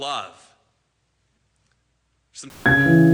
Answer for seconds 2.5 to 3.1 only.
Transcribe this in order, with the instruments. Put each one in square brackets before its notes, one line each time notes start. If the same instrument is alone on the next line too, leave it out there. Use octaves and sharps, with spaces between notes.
[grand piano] C#3 G#6
E3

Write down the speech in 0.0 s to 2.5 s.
love. some